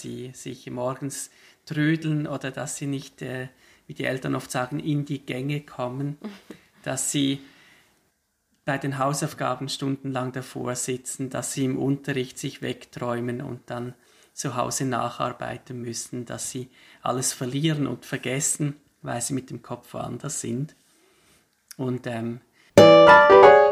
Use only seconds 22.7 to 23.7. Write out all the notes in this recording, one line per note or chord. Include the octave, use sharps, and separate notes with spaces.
E3 D5
A5 B5 F6
G4 B4
G#4 C#5 F#5